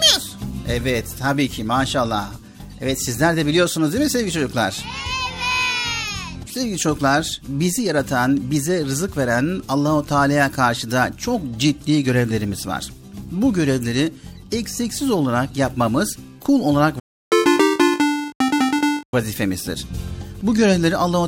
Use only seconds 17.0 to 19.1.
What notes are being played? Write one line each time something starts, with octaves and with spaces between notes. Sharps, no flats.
F4 A4
D4 F4
D#4 G4
D4 F4
D4
C4
D4
C4
D4
D4